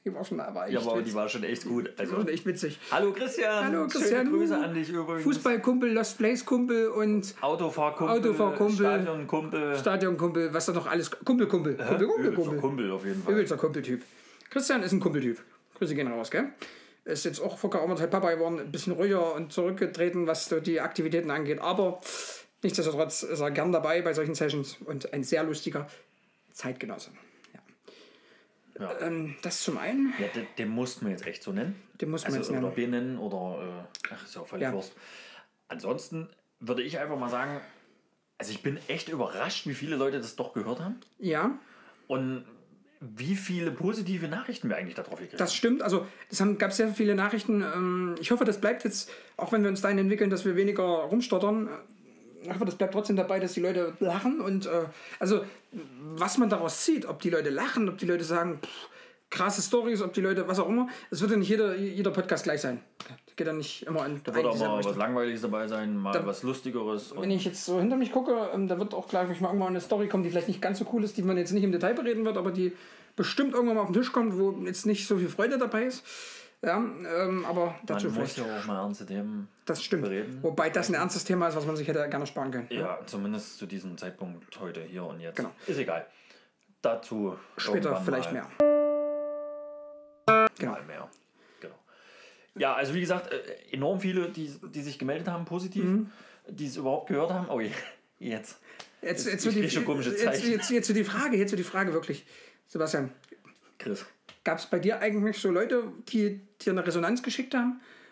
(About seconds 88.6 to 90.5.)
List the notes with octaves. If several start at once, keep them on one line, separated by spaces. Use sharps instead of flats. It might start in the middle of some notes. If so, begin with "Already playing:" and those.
Already playing: D4
A3